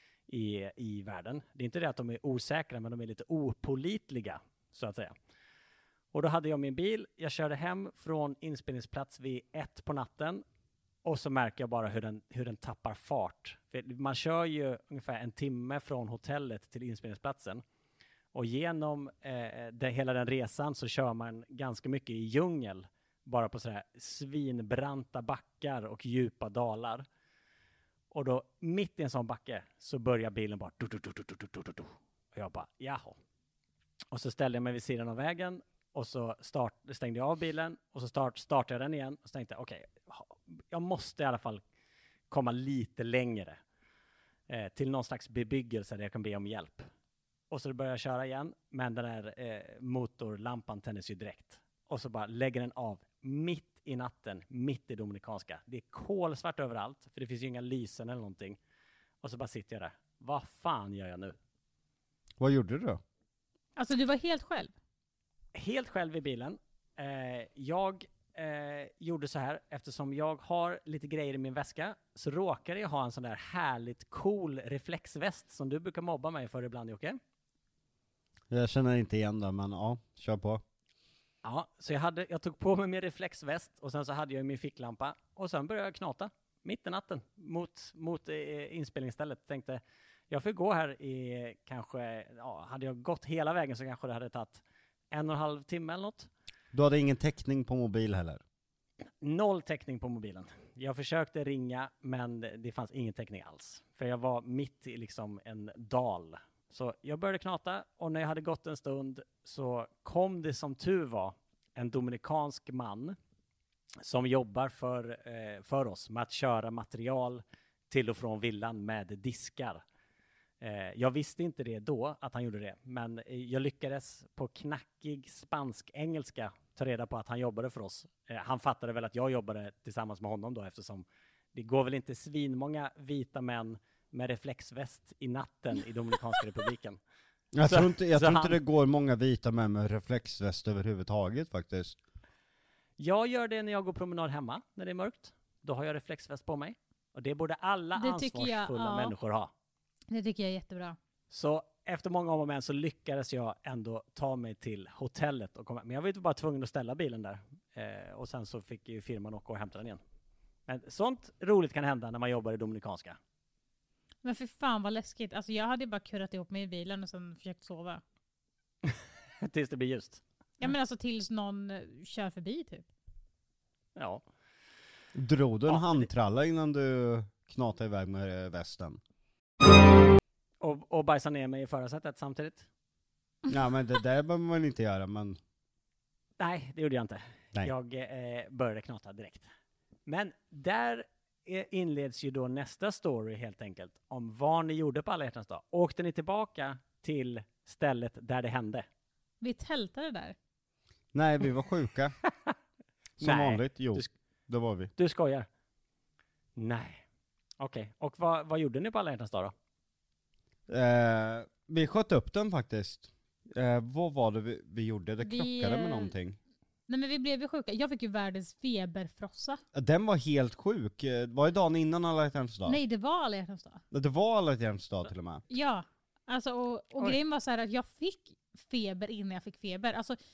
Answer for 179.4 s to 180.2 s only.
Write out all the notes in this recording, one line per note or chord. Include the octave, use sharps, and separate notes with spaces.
F2 D3 G3 D#6